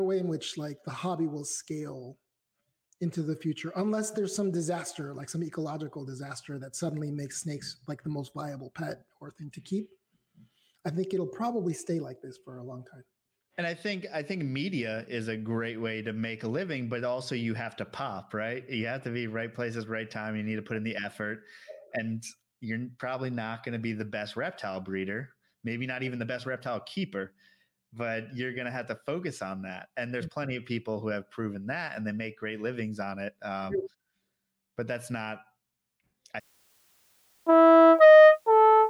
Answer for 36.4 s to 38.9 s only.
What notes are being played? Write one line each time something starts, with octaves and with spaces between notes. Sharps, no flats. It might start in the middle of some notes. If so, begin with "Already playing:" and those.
E4
D#5
A4